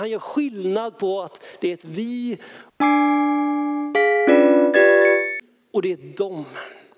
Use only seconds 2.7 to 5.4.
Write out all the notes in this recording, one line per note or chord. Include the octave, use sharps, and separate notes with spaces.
D4 G#5 D6 C7
G#4 F5 B6
C#4 D4 F4 B4 D5
F4 G4 B4 D5 G#6 A6
A6 C#7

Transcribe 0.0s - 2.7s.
Han gör skillnad på att det är ett vi